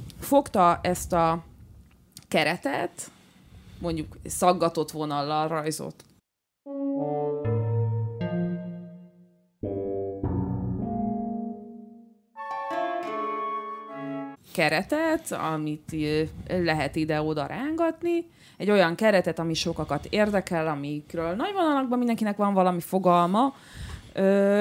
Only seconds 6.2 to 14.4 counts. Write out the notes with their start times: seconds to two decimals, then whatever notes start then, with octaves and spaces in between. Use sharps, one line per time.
6.66 C#4
6.98 D3
7.45 A2 A#4
8.21 F3 D#5
9.63 G2
10.23 A#1 F#2 B2
10.79 G#3 A#3
12.36 C#5 A5 C#6
12.51 G5
12.70 E4 F4
13.03 A3 D4 G#4 A4 C#6
13.88 D3 C#4 E5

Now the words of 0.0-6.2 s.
fogta ezt a keretet, mondjuk szaggatott vonallal rajzolt